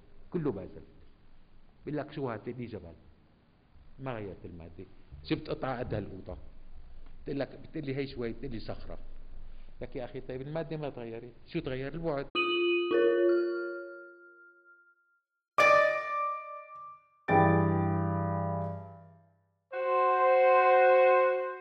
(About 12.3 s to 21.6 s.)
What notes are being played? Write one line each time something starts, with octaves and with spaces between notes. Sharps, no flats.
F4 D#6 D#7 F#7
F4 A#4 C#5
F6
D5 D#5 D6 D7
G2 E3 G#4 G5 A6 D7
F#4 C5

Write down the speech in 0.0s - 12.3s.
كله بازلت. بقول لك شو هات لي جبل. ما غيرت المادة. جبت قطعة قد هالأوضة بتقول لك بتقول لي هي شوي بتقول لي صخرة. لك يا أخي طيب المادة ما تغيرت؟ شو تغير؟ البعد.